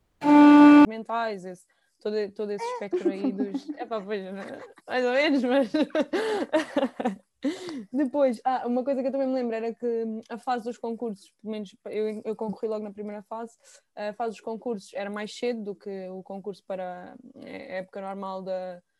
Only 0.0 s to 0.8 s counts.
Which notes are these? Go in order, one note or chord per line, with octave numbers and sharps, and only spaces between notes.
D4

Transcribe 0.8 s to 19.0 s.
mentais, esse, todo, todo esse espectro aí dos. É pá, pois, mais ou menos, mas. Depois, ah, uma coisa que eu também me lembro era que a fase dos concursos, pelo menos eu, eu concorri logo na primeira fase, a fase dos concursos era mais cedo do que o concurso para a época normal da,